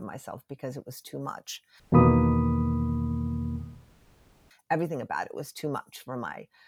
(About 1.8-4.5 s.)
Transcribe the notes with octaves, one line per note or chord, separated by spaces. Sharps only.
E2 B2 D#3 A#3 B5 D#6